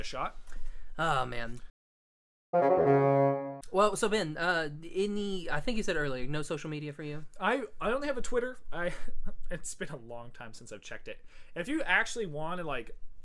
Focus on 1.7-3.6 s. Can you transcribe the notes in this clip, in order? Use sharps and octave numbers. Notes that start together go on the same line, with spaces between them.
F3
C#3
F#3
E2
C#3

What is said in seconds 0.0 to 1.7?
a shot. Oh man.